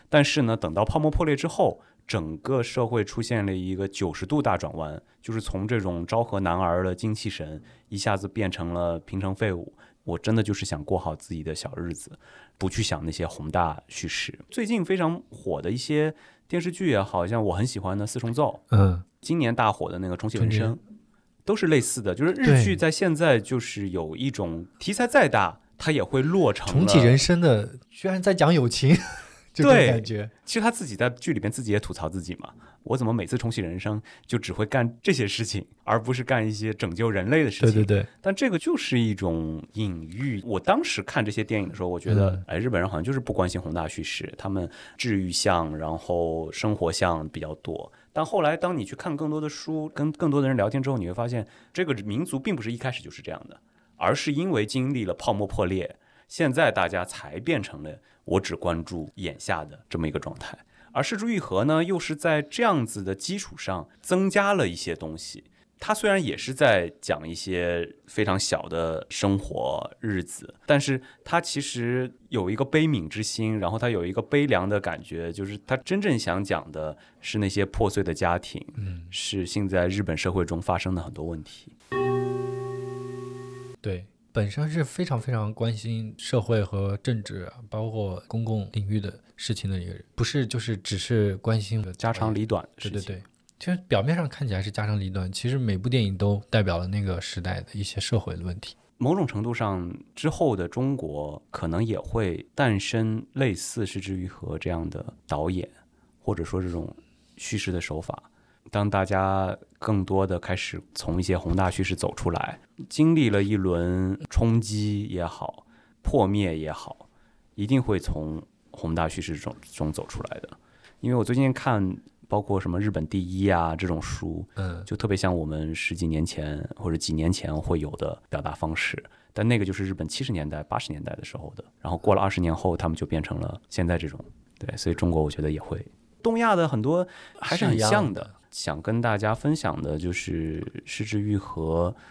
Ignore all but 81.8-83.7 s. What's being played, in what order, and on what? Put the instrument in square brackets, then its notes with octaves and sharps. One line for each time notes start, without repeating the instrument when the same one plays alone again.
[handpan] B2 G4 [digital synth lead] F#4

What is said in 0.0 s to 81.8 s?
但是呢，等到泡沫破裂之后，整个社会出现了一个九十度大转弯，就是从这种昭和男儿的精气神一下子变成了平成废物。我真的就是想过好自己的小日子，不去想那些宏大叙事。最近非常火的一些电视剧也好像我很喜欢的《四重奏》，嗯，今年大火的那个《重启人生》。都是类似的，就是日剧在现在就是有一种题材再大，它也会落成重启人生的，居然在讲友情，对感觉。其实他自己在剧里边自己也吐槽自己嘛，我怎么每次重启人生就只会干这些事情，而不是干一些拯救人类的事情？对对对。但这个就是一种隐喻。我当时看这些电影的时候，我觉得，哎，日本人好像就是不关心宏大叙事，他们治愈向，然后生活向比较多。但后来，当你去看更多的书，跟更多的人聊天之后，你会发现，这个民族并不是一开始就是这样的，而是因为经历了泡沫破裂，现在大家才变成了我只关注眼下的这么一个状态。而世珠愈合呢，又是在这样子的基础上增加了一些东西。它虽然也是在讲一些非常小的生活日子，但是它其实有一个悲悯之心，然后它有一个悲凉的感觉，就是它真正想讲的是那些破碎的家庭，嗯，是现在日本社会中发生的很多问题。